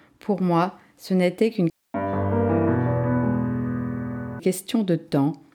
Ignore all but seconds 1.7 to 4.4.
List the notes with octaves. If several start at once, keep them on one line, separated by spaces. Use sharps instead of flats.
G2
G1
A#3
E3
B2
E2
B3
G#3